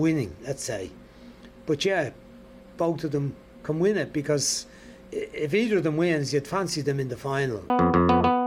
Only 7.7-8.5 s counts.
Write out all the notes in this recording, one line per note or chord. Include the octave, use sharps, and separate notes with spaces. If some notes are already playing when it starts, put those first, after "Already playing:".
Already playing: B3
F2
F2
B3
B3